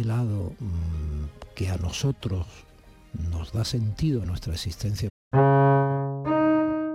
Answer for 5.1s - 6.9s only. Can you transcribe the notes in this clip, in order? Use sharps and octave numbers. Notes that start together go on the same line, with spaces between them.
C#3
D#4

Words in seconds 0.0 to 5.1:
lado mm, que a nosotros nos da sentido a nuestra existencia